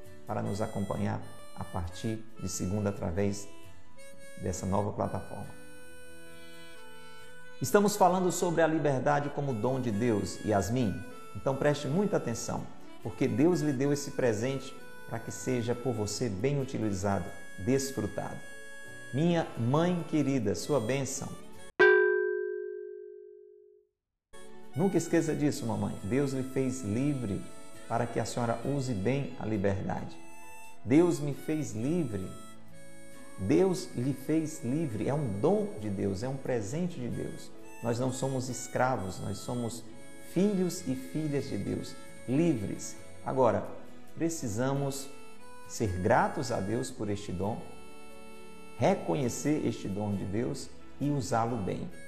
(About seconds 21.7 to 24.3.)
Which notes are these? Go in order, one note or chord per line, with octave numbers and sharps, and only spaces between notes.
F#4 G#4 G6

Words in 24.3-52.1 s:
Nunca esqueça disso, mamãe. Deus lhe fez livre para que a senhora use bem a liberdade. Deus me fez livre Deus lhe fez livre, é um dom de Deus, é um presente de Deus. Nós não somos escravos, nós somos filhos e filhas de Deus, livres. Agora, precisamos ser gratos a Deus por este dom, reconhecer este dom de Deus e usá-lo bem.